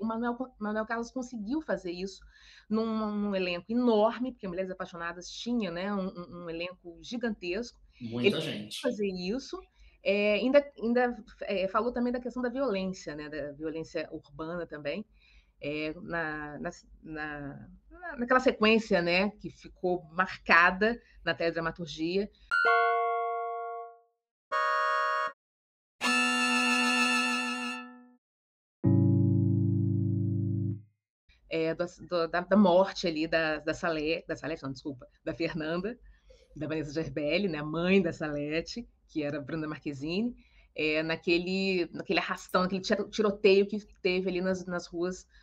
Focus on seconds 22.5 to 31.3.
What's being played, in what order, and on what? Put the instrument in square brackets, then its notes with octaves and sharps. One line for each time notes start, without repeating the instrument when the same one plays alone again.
[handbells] F6 F#6
A#4 F5 C#6
[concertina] B4 C#5 D#5 C#6 F6
[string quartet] B3 A5 E6 F6
[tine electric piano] G#2 C3 F#3 C#4 E4